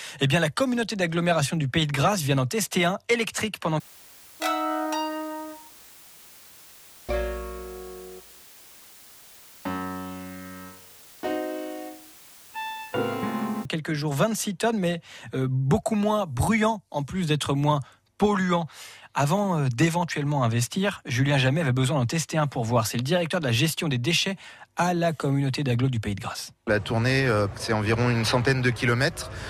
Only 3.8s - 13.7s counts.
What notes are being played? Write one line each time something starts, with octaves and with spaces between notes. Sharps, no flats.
D#4 E5 F#5 E6
A#5
A#1 F#3 A#3 F#4 D5
F#2
C4 D#4 F#4
A5
A2 C#3 B3 C4 F#4 A#4 B4 F5
G#3 A3 F4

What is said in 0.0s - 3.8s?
Eh bien, la communauté d'agglomération du Pays de Grasse vient d'en tester un électrique pendant